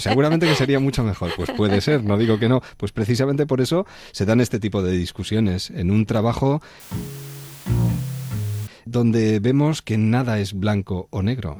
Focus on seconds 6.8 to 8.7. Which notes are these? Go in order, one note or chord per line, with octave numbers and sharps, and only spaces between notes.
C#3 E4
A#1 D#3
C3 E3
G#2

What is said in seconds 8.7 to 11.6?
donde vemos que nada es blanco o negro.